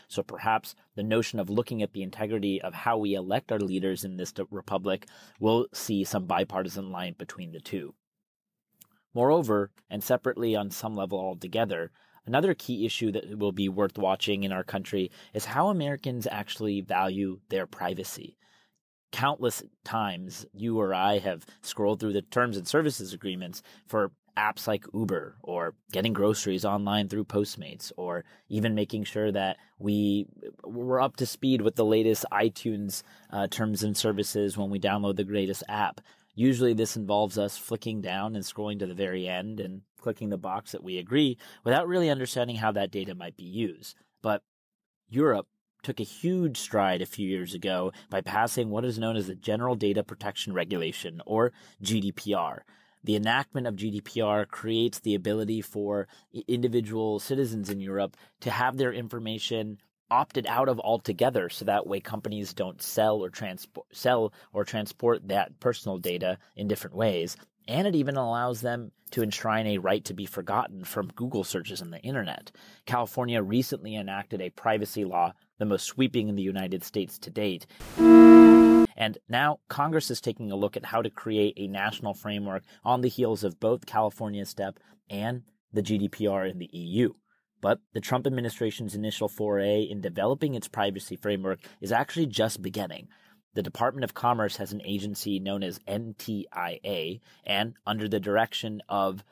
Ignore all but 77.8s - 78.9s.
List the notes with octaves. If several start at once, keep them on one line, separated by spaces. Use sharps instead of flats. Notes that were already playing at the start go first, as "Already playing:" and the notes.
A#3 E4